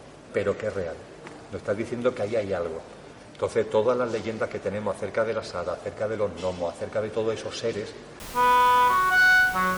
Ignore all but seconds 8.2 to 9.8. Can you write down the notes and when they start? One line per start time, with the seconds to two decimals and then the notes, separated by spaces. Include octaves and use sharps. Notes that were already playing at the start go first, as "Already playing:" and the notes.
8.36 B3
8.89 F#4
9.11 F#5
9.55 F#3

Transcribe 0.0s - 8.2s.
pero que es real. Nos diciendo que ahí hay algo. Entonces, todas las leyendas que tenemos acerca de la hadas, acerca de los gnomos, acerca de todos esos seres